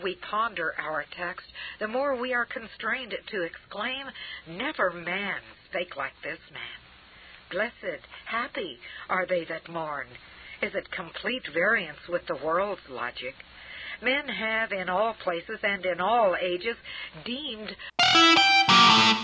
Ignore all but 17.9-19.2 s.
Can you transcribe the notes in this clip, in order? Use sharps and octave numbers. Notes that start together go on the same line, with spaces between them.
F5 F#5
E4
G5
F#3 A#3
A2 A3